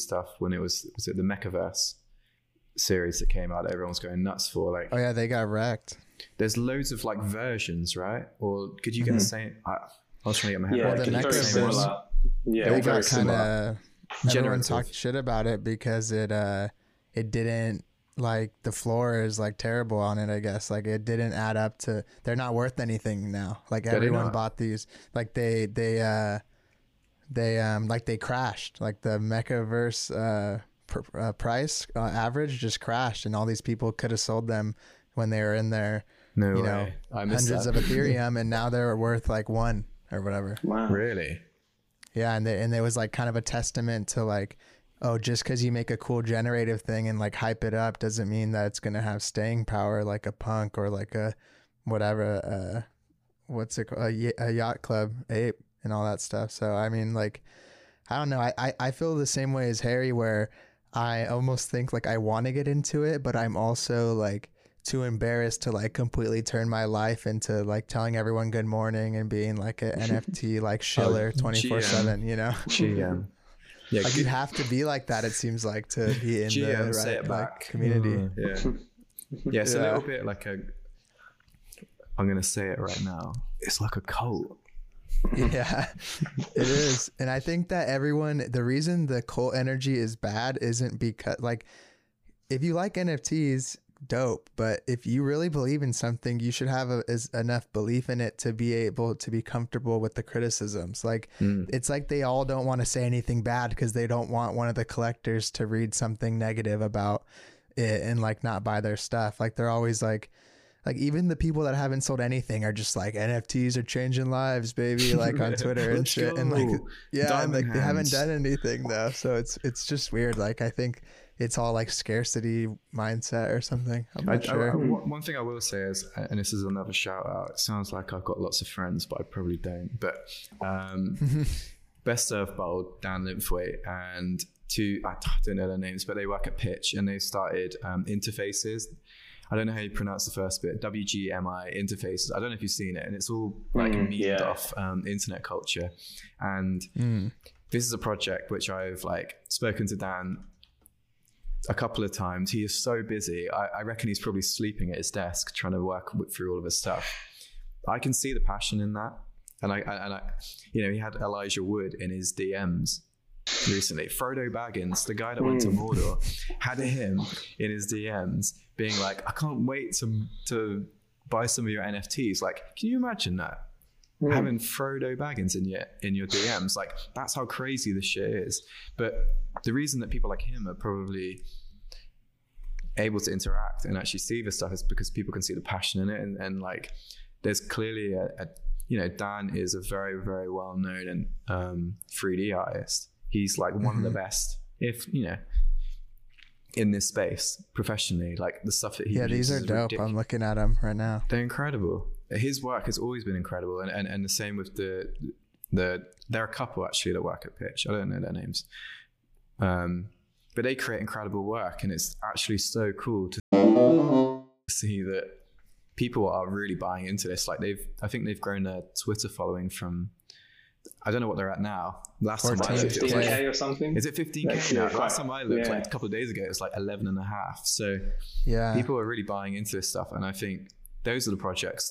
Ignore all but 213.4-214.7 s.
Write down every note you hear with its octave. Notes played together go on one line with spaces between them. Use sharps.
G2
A2
B2
E3
D3
C3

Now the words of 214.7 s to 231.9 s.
see that people are really buying into this like they've i think they've grown their twitter following from i don't know what they're at now last time i 14. looked it was like 15k or something. is it 15k Actually, now? quite- Last time I looked, yeah. like a couple of days ago, it was like 11 and a half. So Yeah, people are really buying into this stuff. And I think those are the projects